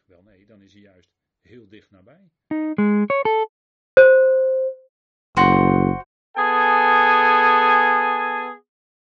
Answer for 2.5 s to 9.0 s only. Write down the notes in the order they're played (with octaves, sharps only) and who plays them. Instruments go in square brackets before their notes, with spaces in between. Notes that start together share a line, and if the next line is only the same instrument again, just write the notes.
[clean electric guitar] D#4
G#3
C#5
A4
[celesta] C5
[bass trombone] F#1 [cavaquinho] F#4 C5
[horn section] B3 G#4 A4 G#5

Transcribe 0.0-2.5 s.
Wel nee, dan is hij juist heel dicht nabij.